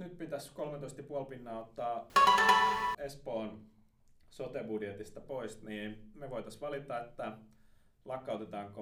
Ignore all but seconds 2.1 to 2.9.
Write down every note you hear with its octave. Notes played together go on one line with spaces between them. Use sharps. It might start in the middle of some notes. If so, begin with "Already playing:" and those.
C#5
B5
A4
B5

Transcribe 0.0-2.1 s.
nyt pitäisi 13,5 pinnaa ottaa